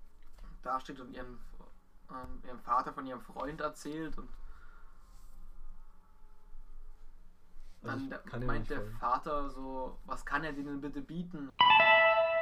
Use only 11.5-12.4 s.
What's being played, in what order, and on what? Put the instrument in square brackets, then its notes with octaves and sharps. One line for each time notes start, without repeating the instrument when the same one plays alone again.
[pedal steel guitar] B5
A5
E5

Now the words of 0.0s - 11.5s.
dasteht und ihren, ähm, ihrem Vater von ihrem Freund erzählt und Also dann ich der, meint der. Vater so, was kann er denen bitte bieten?